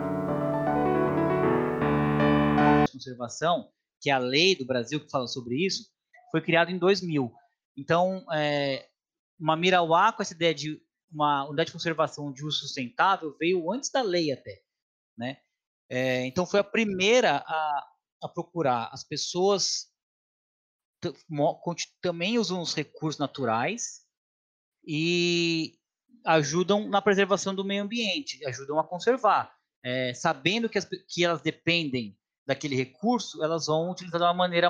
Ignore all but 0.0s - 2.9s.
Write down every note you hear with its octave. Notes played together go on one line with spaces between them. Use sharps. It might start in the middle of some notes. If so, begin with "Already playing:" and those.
Already playing: F#2 D3 E5
E2 D3 D5
E5
A5
D2 D3 F#5
B4
F#4
E4
F#2 D3 D4
E4
F#4
E2 B2 A4
D2 D3
D2 D3 D5
D2 D3 F#5
A5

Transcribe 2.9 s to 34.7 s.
de Conservação, que é a lei do Brasil que fala sobre isso, foi criado em 2000. Então, é, uma Mirauá com essa ideia de uma unidade de conservação de uso sustentável veio antes da lei até, né? É, então foi a primeira a, a procurar. As pessoas também usam os recursos naturais e ajudam na preservação do meio ambiente, ajudam a conservar. É, sabendo que, as, que elas dependem daquele recurso, elas vão utilizar de uma maneira